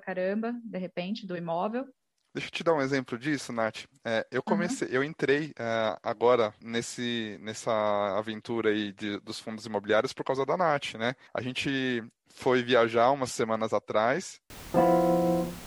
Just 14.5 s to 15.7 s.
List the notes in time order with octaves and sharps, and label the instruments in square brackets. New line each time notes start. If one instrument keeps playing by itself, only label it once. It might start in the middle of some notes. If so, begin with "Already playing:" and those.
[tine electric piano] F3 B3 E4 F4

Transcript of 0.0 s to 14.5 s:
caramba, de repente, do imóvel. Deixa eu te dar um exemplo disso, Nath. É, eu comecei, uhum. eu entrei é, agora nesse, nessa aventura aí de, dos fundos imobiliários por causa da Nath, né? A gente foi viajar umas semanas atrás